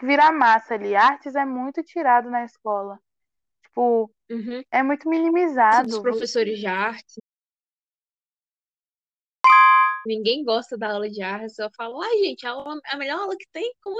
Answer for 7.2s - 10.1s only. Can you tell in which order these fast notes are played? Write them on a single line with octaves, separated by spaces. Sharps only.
C6 D7 D#6 G#6